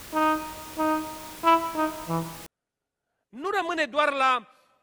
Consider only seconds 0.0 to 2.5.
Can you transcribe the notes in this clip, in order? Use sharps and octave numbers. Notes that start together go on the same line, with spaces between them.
D#4
D#4
E4
D#4
E3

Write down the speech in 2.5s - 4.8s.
Nu rămâne doar la